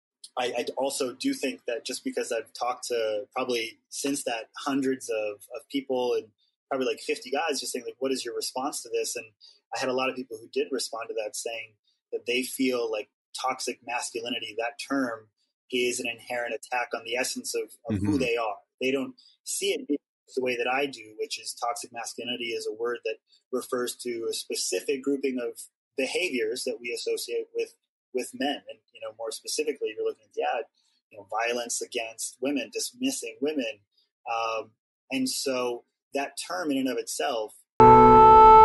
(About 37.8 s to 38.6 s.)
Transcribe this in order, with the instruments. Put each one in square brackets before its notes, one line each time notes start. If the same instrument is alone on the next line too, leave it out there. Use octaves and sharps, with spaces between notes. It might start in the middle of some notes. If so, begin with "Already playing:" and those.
Already playing: [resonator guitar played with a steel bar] B2 [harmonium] A4